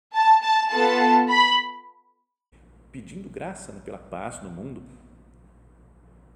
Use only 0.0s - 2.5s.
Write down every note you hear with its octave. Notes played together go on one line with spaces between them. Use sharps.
A5
A5
B3 F4 A4 A5
B5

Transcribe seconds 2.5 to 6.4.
pedindo graça né, pela paz no mundo.